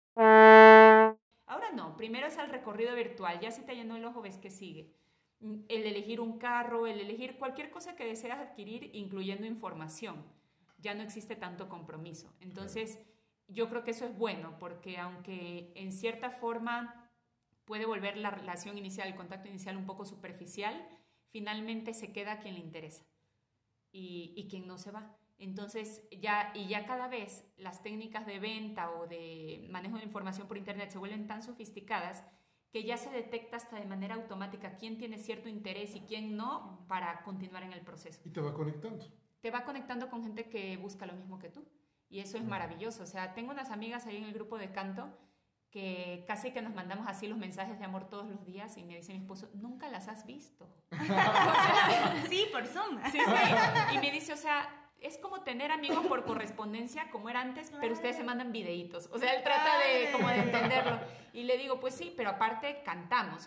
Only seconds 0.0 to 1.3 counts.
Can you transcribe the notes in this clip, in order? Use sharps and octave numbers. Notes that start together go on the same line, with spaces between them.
A3